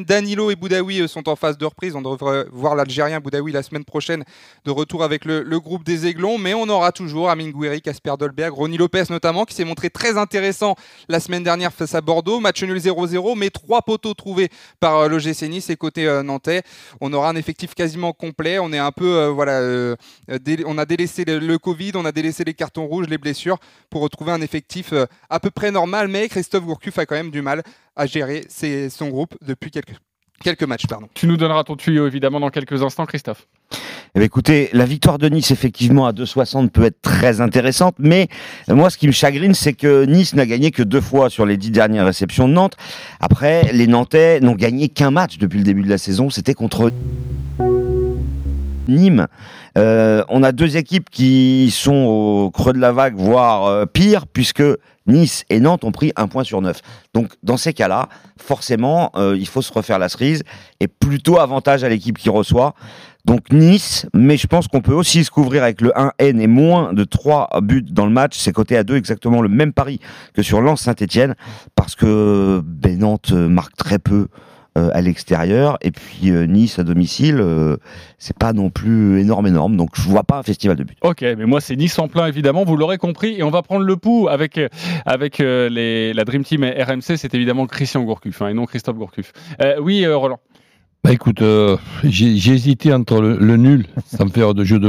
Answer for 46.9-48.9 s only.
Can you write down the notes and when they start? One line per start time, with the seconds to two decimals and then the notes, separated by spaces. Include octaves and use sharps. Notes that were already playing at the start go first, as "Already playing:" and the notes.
Already playing: B2
47.01 C#2
47.30 C#2
47.59 B2 F#4
47.88 C#2
48.17 C#2
48.45 C#2